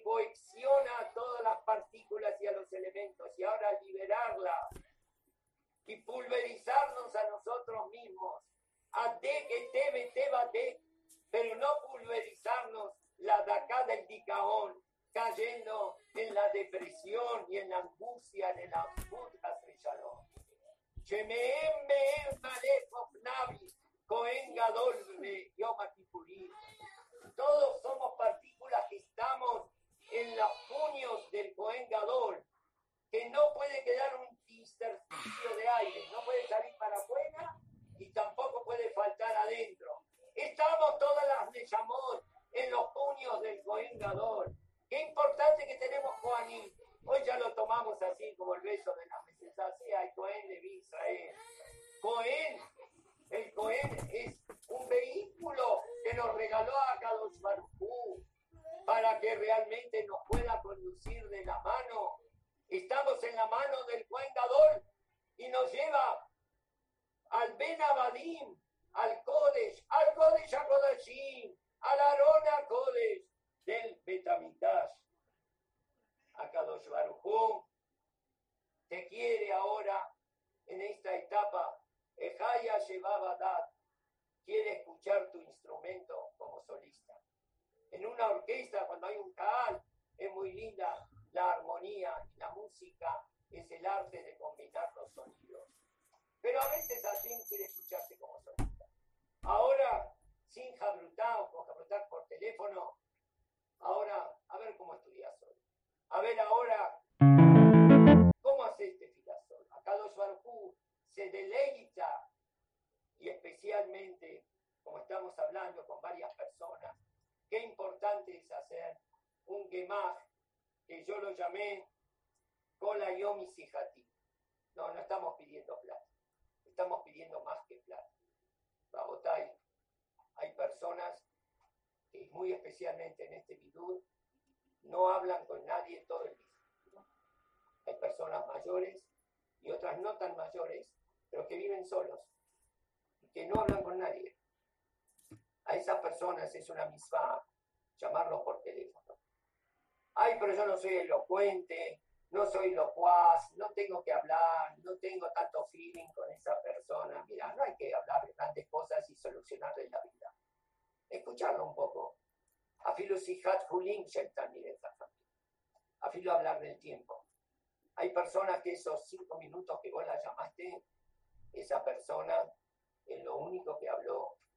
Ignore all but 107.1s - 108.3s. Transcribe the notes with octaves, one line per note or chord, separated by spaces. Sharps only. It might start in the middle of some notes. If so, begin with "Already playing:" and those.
C#3
E3
A3
E3
A3 C#4
F2 D4